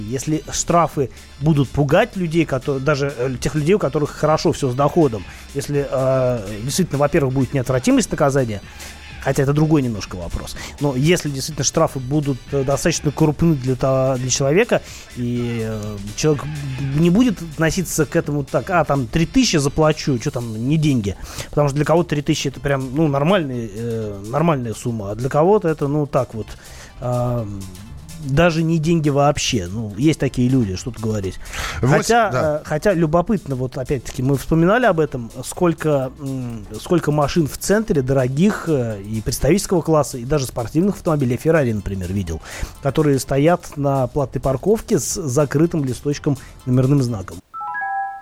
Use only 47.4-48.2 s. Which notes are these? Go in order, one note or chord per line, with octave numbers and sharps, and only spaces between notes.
E6
G#5
B5
G#6
G5